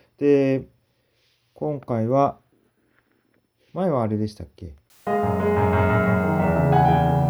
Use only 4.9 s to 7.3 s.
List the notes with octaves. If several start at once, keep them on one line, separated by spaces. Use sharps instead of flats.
G#3 D#5 F5
F#2
G#3
F#2
F#2
F#2
F#2
D#3
E2 E5
C#3 E5
E2 F#5 G#5
G5
E2 F#5 G#5
C#3